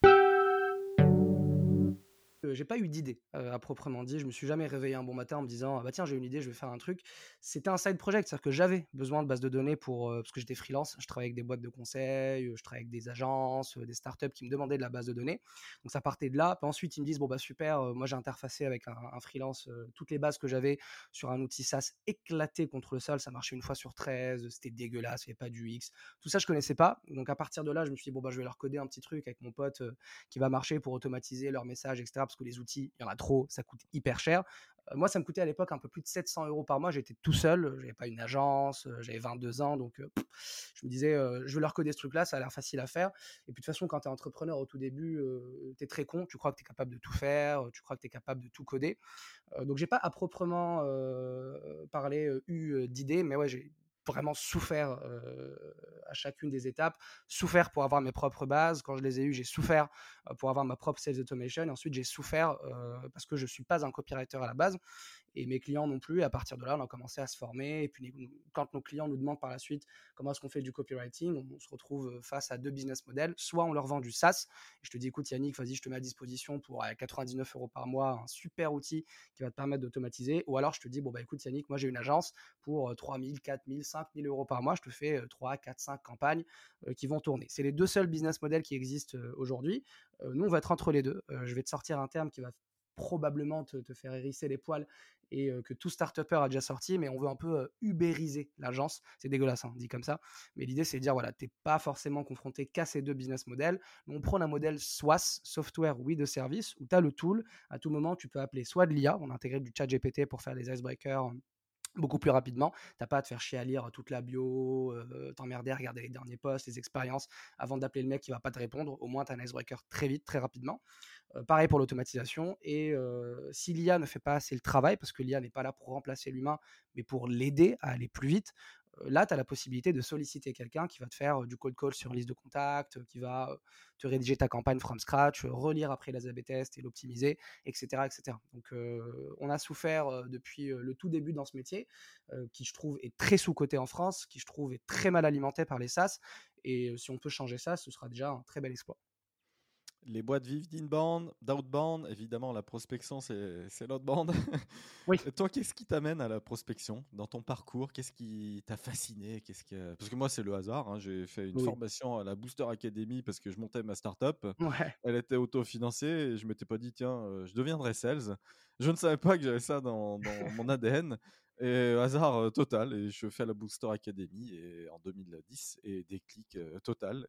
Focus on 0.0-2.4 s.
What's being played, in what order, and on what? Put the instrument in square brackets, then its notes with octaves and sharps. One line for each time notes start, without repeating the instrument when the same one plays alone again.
[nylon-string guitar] G4 [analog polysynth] F#5 E6 G6
[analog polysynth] G2 D3 F#3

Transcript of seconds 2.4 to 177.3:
Euh, j'ai pas eu d'idée euh, à proprement dit. Je me suis jamais réveillé un bon matin en me disant ah bah tiens j'ai une idée, je vais faire un truc. C'était un side project, c'est-à-dire que j'avais besoin de base de données pour euh, parce que j'étais freelance. Je travaillais avec des boîtes de conseil, je travaillais avec des agences, des startups qui me demandaient de la base de données. Donc ça partait de là. Ensuite ils me disent bon bah super, moi j'ai interfacé avec un, un freelance toutes les bases que j'avais sur un outil SaaS éclaté contre le sol. Ça marchait une fois sur 13, c'était dégueulasse, il n'y avait pas du X. Tout ça je connaissais pas. Donc à partir de là je me suis dit bon bah je vais leur coder un petit truc avec mon pote euh, qui va marcher pour automatiser leurs messages, etc. Parce que les outils, il y en a trop, ça coûte hyper cher. Euh, moi, ça me coûtait à l'époque un peu plus de 700 euros par mois. J'étais tout seul, j'avais pas une agence, euh, j'avais 22 ans, donc je me disais, je vais leur coder ce truc-là, ça a l'air facile à faire. Et puis de toute façon, quand tu es entrepreneur au tout début, tu es très con, tu crois que tu es capable de tout faire, tu crois que tu es capable de tout coder. donc j'ai pas à proprement parler eu d'idées, mais ouais, j'ai vraiment souffert euh, à chacune des étapes, souffert pour avoir mes propres bases. Quand je les ai eues, j'ai souffert euh, pour avoir ma propre sales automation. Ensuite, j'ai souffert euh, parce que je suis pas un copywriter à la base et mes clients non plus. À partir de là, on a commencé à se former. Et puis, quand nos clients nous demandent par la suite comment est-ce qu'on fait du copywriting, on, se retrouve face à deux business models. Soit on leur vend du SaaS. Je te dis, écoute, Yannick, vas-y, je te mets à disposition pour 99 euros par mois, un super outil qui va te permettre d'automatiser. Ou alors, je te dis, bon, bah, écoute, Yannick, moi, j'ai une agence pour 3000, 4000, 5000 euros par mois. Je te fais 3, 4, 5 campagnes euh, qui vont tourner. C'est les deux seuls business models qui existent euh, aujourd'hui. Euh, nous, on va être entre les deux. je vais te sortir un terme qui va probablement te, faire hérisser les poils et euh, que tout start a déjà sorti, mais on veut un peu euh, ubériser l'agence. C'est dégueulasse, hein, dit comme ça. Mais l'idée, c'est de dire, voilà, t'es pas forcément confronté qu'à ces deux business models. on prend un modèle SOAS, Software with a Service, où tu as le tool. À tout moment, tu peux appeler soit de l'IA, on a intégré du chat GPT pour faire des icebreakers beaucoup plus rapidement. T'as pas à te faire chier à lire toute la bio, euh, t'emmerder à regarder les derniers posts, les expériences, avant d'appeler le mec qui va pas te répondre. Au moins, tu as un icebreaker très vite, très rapidement. Euh, pareil pour l'automatisation. Et euh, si l'IA ne fait pas assez le travail, parce que l'IA n'est pas là pour remplacer l'humain, mais pour l'aider à aller plus vite, là, tu as la possibilité de solliciter quelqu'un qui va te faire du cold call sur liste de contacts, qui va te rédiger ta campagne from scratch, relire après la A-B test et l'optimiser, etc., etc. Donc, on a souffert depuis le tout début dans ce métier, qui je trouve est très sous-coté en France, qui je trouve est très mal alimenté par les SaaS. Et si on peut changer ça, ce sera déjà un très bel exploit. Les boîtes vivent d'inbound, d'outbound. Évidemment, la prospection, c'est l'outbound. Oui. Toi, qu'est-ce qui t'amène à la prospection dans ton parcours? Qu'est-ce qui t'a fasciné? Qu'est-ce que... Parce que moi, c'est le hasard. hein. J'ai fait une Oui. formation à la Booster Academy parce que je montais ma startup. Ouais. Elle était autofinancée et je m'étais pas dit, tiens, euh, je deviendrai sales. Je ne savais pas que j'avais ça dans, dans mon ADN. Et hasard euh, total. Et je fais la Booster Academy et, en 2010 et déclic euh, total.